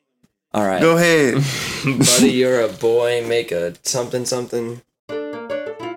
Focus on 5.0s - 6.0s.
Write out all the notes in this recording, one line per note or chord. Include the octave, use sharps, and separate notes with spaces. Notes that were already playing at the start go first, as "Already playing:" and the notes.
D4 A4
A#3
D4 C#5
A4
E4 F4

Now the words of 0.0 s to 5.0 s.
All right, Go ahead. buddy, you're a boy. Make a something something.